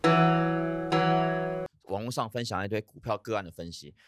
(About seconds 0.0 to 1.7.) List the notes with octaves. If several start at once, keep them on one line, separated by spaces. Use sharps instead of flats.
E3 F#3
E3 F#3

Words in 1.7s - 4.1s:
网络上分享一堆股票个案的分析。